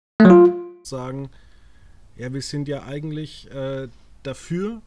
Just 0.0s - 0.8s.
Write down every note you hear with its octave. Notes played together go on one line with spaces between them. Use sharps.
A3
F#3
F4